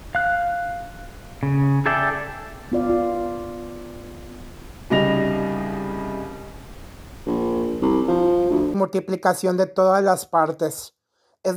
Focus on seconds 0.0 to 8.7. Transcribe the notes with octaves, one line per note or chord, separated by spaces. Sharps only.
F5 F#6
C#3
G#4 A4 D5 E5 G5
B3 F4 D5 F5
F4
C2 C#3 G3 D#4 A#6 F7
A#1
C2
F3
D2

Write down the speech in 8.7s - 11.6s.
multiplicación de todas las partes es